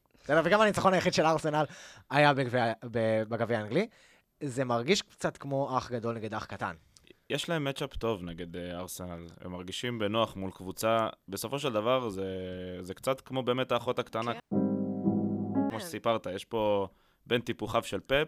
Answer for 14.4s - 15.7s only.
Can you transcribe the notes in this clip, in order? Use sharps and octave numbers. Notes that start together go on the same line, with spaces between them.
G#2 D#3 G3 C4
G#1 G#2 E3 G3
G#3 C#4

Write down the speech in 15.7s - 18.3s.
כמו שסיפרת. יש פה בין טיפוחיו של פפ,